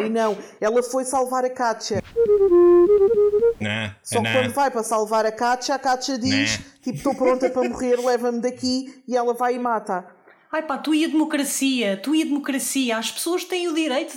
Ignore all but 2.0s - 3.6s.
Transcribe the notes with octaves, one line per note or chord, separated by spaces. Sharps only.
A#4
G#4
G4
F4
G#4
G4
A#4
G#4
G#4
A#4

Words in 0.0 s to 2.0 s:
E não, ela foi salvar a Katja.